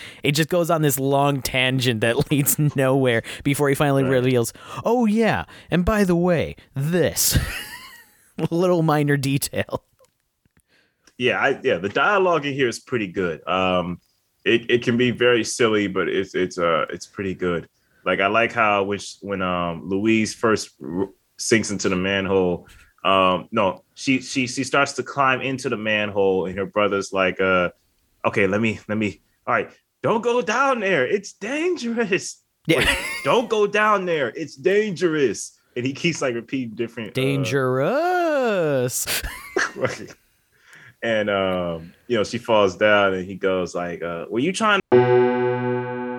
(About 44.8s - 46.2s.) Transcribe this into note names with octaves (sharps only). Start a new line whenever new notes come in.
B2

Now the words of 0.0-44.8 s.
It just goes on this long tangent that leads nowhere before he finally Right. reveals oh yeah and by the way this little minor detail yeah, I, yeah. The dialogue in here is pretty good. Um, it, it can be very silly, but it's it's uh it's pretty good. Like I like how which when um Louise first r- sinks into the manhole. Um, no, she she she starts to climb into the manhole, and her brother's like, uh, okay, let me let me. All right, don't go down there. It's dangerous. yeah Wait, don't go down there. It's dangerous. And he keeps like repeating different uh, dangerous Right. And um, you know, she falls down and he goes like, uh, were you trying